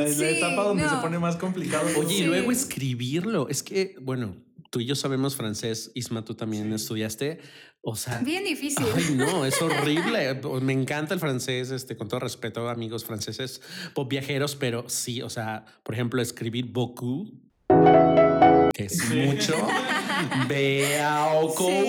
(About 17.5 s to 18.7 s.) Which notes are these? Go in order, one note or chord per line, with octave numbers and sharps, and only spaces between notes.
E2 C#3 E3 F#4
F#5
E5
E5
E2 C#3 E3 F#5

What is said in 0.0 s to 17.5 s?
es la Sí, etapa donde no. se pone más complicado. Oye, y Sí. luego escribirlo. Es que, bueno, tú y yo sabemos francés. Isma, tú también estudiaste. O sea, Bien difícil. Ay, no, es horrible. Me encanta el francés, este, con todo respeto, amigos franceses, pop viajeros, pero sí, o sea, por ejemplo, escribir beaucoup,